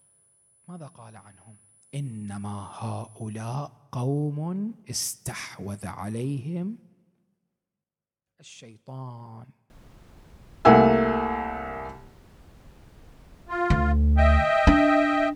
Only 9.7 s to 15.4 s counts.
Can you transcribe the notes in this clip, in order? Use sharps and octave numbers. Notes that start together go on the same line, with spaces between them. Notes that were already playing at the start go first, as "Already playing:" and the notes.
C2 A3 A#3 F#5 G#5 E6
F4
D2
D#5 E5 G5
D4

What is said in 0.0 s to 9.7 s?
ماذا قال عنهم؟ إنما هؤلاء قوم استحوذ عليهم الشيطان.